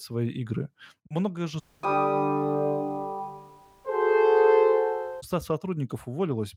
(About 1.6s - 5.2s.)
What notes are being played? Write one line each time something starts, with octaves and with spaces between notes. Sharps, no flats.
D3 G3 D#6
F#4 G#4 A4 C5